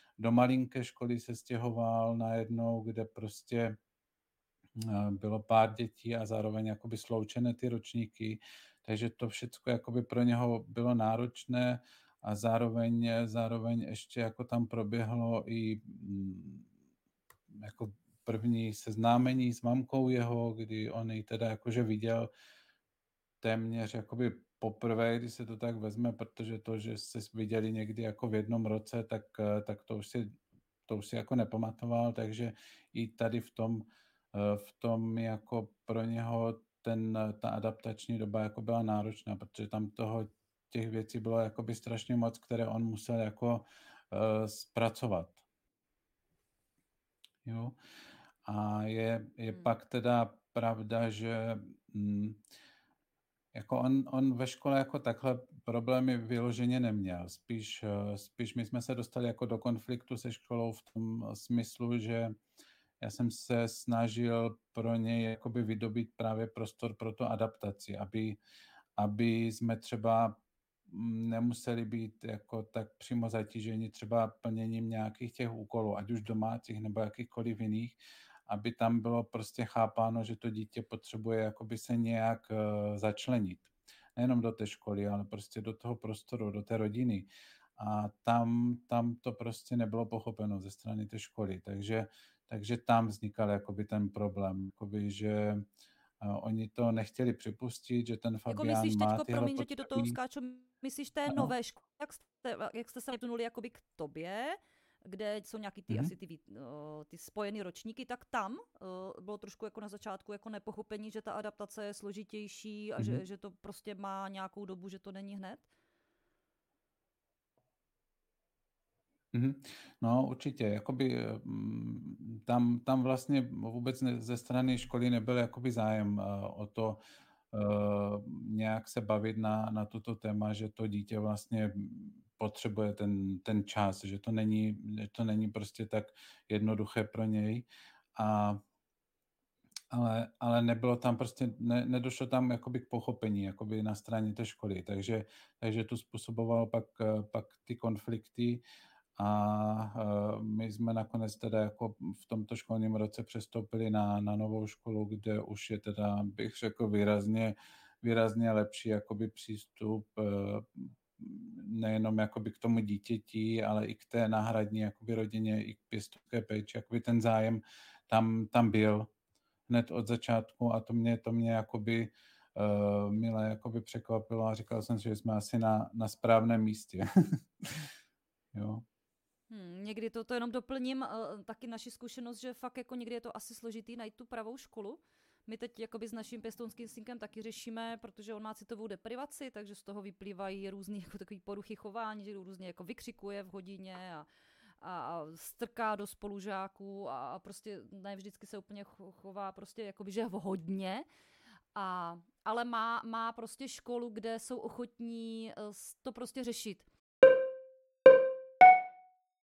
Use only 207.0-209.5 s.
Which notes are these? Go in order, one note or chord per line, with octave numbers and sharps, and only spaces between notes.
C5
C5
F#5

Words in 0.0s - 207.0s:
Do malinké školy se stěhoval najednou, kde prostě eh, bylo pár dětí a zároveň jakoby sloučené ty ročníky, takže to všechno jakoby pro něho bylo náročné a zároveň, zároveň ještě jako tam proběhlo i mm, jako první seznámení s mamkou jeho, kdy on ji teda jakože viděl téměř jakoby poprvé, když se to tak vezme, protože to, že se viděli někdy jako v jednom roce, tak, tak to už si to už si jako nepamatoval, takže i tady v tom, v tom jako pro něho ten, ta adaptační doba jako byla náročná, protože tam toho těch věcí bylo jakoby strašně moc, které on musel jako uh, zpracovat. Jo. A je, je hmm. pak teda pravda, že mm, jako on, on ve škole jako takhle problémy vyloženě neměl. Spíš, eh, spíš my jsme se dostali jako do konfliktu se školou v tom smyslu, že já jsem se snažil pro něj jakoby vydobít právě prostor pro tu adaptaci, aby, aby jsme třeba nemuseli být jako tak přímo zatíženi třeba plněním nějakých těch úkolů, ať už domácích nebo jakýchkoliv jiných, aby tam bylo prostě chápáno, že to dítě potřebuje jakoby se nějak uh, začlenit. Nejenom do té školy, ale prostě do toho prostoru, do té rodiny. A tam, tam to prostě nebylo pochopeno ze strany té školy. Takže, takže tam vznikal jakoby ten problém, jakoby, že oni to nechtěli připustit, že ten jako Fabián jako myslíš má tyhle promiň, že ti do toho skáču, myslíš té ano. nové školy, jak jste, jak jste se vtunuli jakoby k tobě, kde jsou nějaký ty, mm-hmm. asi ty, uh, ty spojené ročníky, tak tam uh, bylo trošku jako na začátku jako nepochopení, že ta adaptace je složitější a mm-hmm. že, mhm. že to prostě má nějakou dobu, že to není hned? No určitě, jakoby mm, tam, tam vlastně vůbec ne, ze strany školy nebyl jakoby zájem uh, o to, nějak se bavit na, na tuto téma, že to dítě vlastně potřebuje ten, ten čas, že to není, že to není prostě tak jednoduché pro něj. A ale, ale nebylo tam prostě, ne, nedošlo tam jakoby k pochopení jakoby na straně té školy, takže, takže to způsobovalo pak, pak ty konflikty a my jsme nakonec teda jako v tomto školním roce přestoupili na, na novou školu, kde už je teda, bych řekl, výrazně, výrazně lepší jakoby přístup e, nejenom jakoby k tomu dítěti, ale i k té náhradní jakoby rodině, i k pěstovské péči, jakoby ten zájem tam, tam byl hned od začátku a to mě, to mě jakoby uh, milé jakoby překvapilo a říkal jsem si, že jsme asi na, na správném místě. jo. Hmm, někdy to, to jenom doplním, uh, taky naši zkušenost, že fakt jako někdy je to asi složitý najít tu pravou školu. My teď jakoby s naším pěstounským synkem taky řešíme, protože on má citovou deprivaci, takže z toho vyplývají různý jako takový poruchy chování, že různě jako vykřikuje v hodině a a strká do spolužáků a prostě ne vždycky se úplně chová prostě jakoby, že hodně. A, ale má, má prostě školu, kde jsou ochotní eh, to prostě řešit.